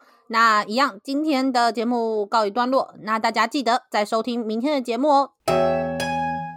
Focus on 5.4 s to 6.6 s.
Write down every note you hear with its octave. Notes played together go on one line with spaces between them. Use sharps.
E2 F#4 G#4 C#5 E5 G5
G#5